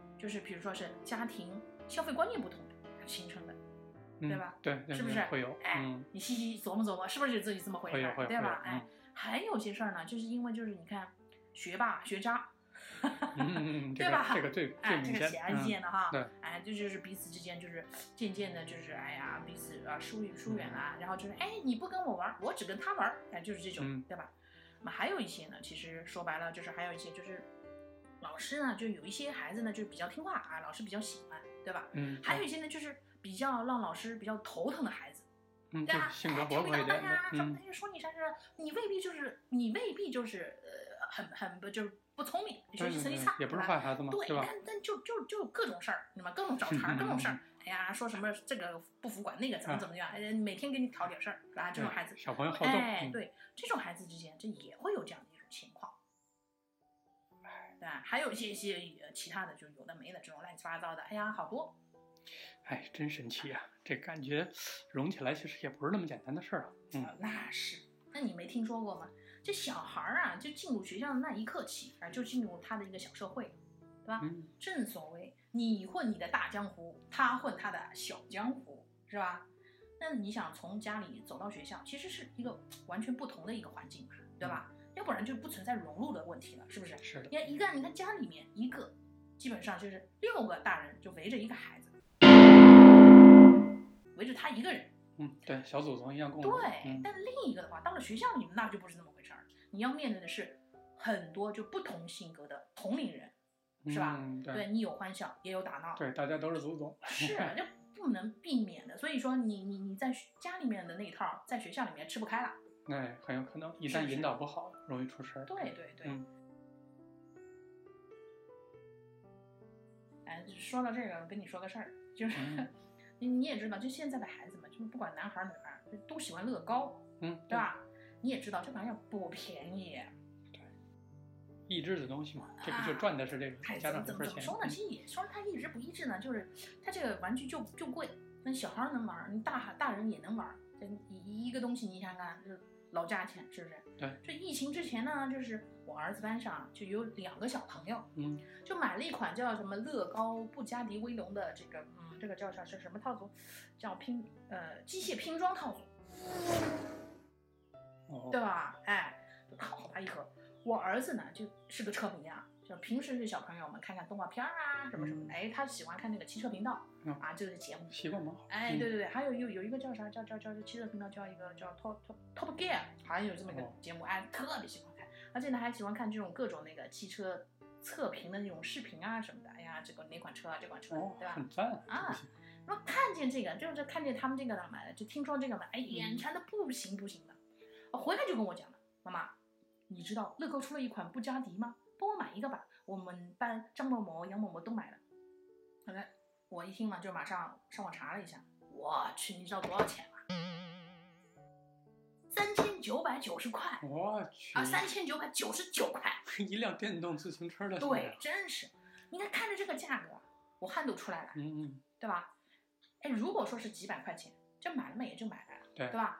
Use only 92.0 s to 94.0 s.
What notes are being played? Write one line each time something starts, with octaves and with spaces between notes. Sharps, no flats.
G#3 C4 D4 F4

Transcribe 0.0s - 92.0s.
就是比如说是家庭消费观念不同形成的，对吧？对，是不是会有？哎，你细细琢磨琢磨，是不是就自己这么回事？对吧？哎。还有些事儿呢，就是因为就是你看，学霸学渣，对吧？这个最哎，这个显而易见的哈。对，哎，这就是彼此之间就是渐渐的，就是哎呀，彼此啊疏远疏远了，然后就是哎，你不跟我玩，我只跟他玩，哎，就是这种，对吧？那么还有一些呢，其实说白了就是还有一些就是老师呢，就有一些孩子呢就比较听话啊，老师比较喜欢，对吧？嗯。还有一些呢，就是比较让老师比较头疼的孩子。嗯，对啊，性格活泼一点的，嗯，说你啥啥，你未必就是你未必就是呃很很不就是不聪明，学习成绩差，也不是坏孩子嘛，对，但但就就就各种事儿，你们？各种找茬，各种事儿，哎呀，说什么这个不服管，那个怎么怎么样，哎，每天给你挑点事儿，啊，这种孩子，小朋友好动，哎，对，这种孩子之间，这也会有这样的一种情况，对吧？还有一些一些其他的，就有的没的这种乱七八糟的，哎呀，好多。哎，真神奇啊！这感觉融起来其实也不是那么简单的事儿啊。嗯，那是。那你没听说过吗？这小孩儿啊，就进入学校的那一刻起啊，就进入他的一个小社会，对吧？嗯。正所谓，你混你的大江湖，他混他的小江湖，是吧？那你想从家里走到学校，其实是一个完全不同的一个环境嘛，对吧？要不然就不存在融入的问题了，是不是？是的。你看，一个，你看家里面一个，基本上就是六个大人就围着一个孩子。